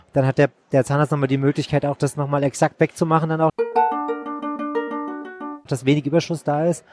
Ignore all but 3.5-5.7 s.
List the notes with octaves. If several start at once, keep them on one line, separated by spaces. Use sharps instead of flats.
A#4
A#4 F#5 A5
D4
A#4
D4
D4
D4
A#4
D4
F#4
F#4
D4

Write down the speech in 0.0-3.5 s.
Dann hat der, der Zahnarzt nochmal die Möglichkeit, auch das nochmal exakt wegzumachen, dann auch,